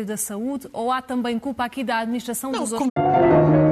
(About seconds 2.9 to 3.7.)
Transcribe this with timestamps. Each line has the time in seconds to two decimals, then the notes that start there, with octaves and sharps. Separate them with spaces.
2.96 D2 F5
3.05 F#5
3.13 C3 F5
3.17 F3
3.22 E5
3.30 D#2 D#5
3.47 D#3
3.53 C#5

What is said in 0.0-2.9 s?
da Saúde ou há também culpa aqui da administração não, dos como